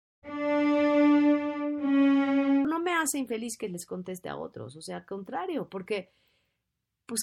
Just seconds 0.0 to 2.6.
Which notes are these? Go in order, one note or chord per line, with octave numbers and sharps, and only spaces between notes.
D4
C#4